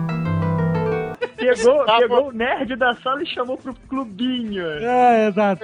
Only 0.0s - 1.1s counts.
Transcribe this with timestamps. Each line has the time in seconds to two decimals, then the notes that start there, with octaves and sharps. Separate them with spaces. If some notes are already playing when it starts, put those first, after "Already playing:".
Already playing: E3 G3
0.08 A#3 E5
0.25 G2 C5
0.41 G3 B4
0.58 E3 A#4
0.74 A#3 A4
0.86 G4
0.92 F#4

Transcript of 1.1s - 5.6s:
Pegou, papo- pegou o nerd da sala e chamou pro clubinho. É, exato.